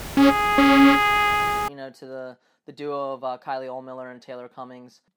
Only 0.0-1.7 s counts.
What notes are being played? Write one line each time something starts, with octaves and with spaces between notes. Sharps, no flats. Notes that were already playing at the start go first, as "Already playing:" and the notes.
C#4 G#4
C#4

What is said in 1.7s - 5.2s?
you know, to the the duo of uh, Kylie Ohlmiller and Taylor Cummings.